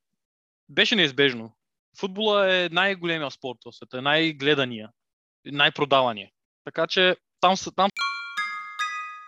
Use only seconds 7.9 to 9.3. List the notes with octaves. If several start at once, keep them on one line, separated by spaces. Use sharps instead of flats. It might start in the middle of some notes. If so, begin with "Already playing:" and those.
C#6 F6 D7
D#6 G#6 C7
D#6 G#6 B6 D#7